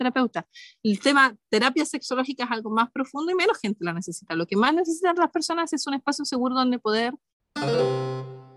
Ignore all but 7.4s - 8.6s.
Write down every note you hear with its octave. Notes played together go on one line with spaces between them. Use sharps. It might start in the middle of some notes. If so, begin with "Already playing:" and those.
D4
C#3
A#3
E3
C3